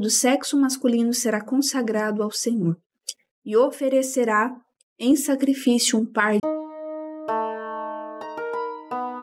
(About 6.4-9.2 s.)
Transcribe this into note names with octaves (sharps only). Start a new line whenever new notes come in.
D#4
A3
A#5
A#4
B5
B3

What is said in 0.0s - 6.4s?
do sexo masculino será consagrado ao Senhor e oferecerá em sacrifício um par